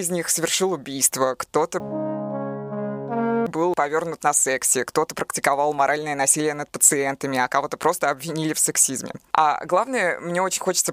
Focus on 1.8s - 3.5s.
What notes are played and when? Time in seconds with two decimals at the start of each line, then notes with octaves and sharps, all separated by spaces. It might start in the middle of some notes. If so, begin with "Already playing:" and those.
Already playing: C#3 G#3
1.90 D#4
2.29 C#4
2.68 G#3
3.07 A#3